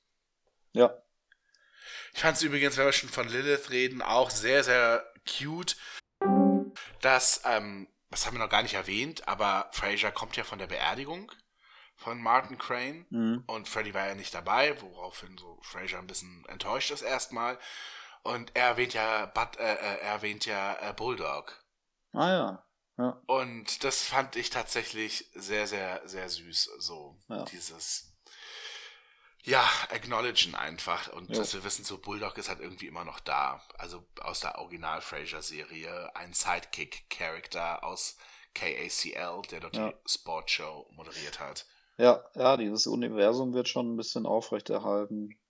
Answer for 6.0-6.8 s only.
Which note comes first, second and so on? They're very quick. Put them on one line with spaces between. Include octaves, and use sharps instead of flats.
G4 G3 C4 G#3 C#4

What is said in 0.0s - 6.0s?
Ja. Ich fand es übrigens, wenn wir schon von Lilith reden, auch sehr, sehr cute,